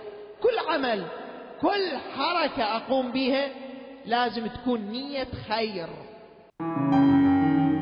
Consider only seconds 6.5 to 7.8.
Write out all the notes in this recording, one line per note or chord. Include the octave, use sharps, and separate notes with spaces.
E3
C#3
F#2 G5
F#2
F#2
D#3
D#3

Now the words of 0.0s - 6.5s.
كل عمل كل حركة أقوم بها لازم تكون نية خير.